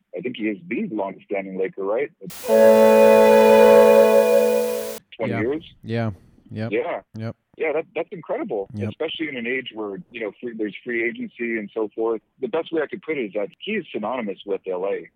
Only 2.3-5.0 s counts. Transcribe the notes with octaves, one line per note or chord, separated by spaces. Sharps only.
A3 B4 C#5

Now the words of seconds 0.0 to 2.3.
I think he is the longest standing Laker, right?